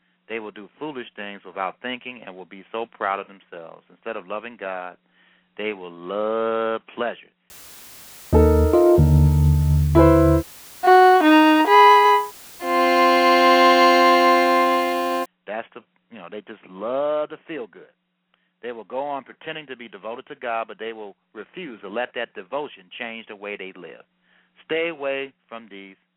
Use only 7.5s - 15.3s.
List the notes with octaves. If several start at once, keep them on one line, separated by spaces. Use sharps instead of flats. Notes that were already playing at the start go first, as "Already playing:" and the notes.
D#2 D#4 A4 A#4
F4 D#5
D#2 D3
E4 B4 C5
F#4
D#4 A#5
G#4 B5
C4 F4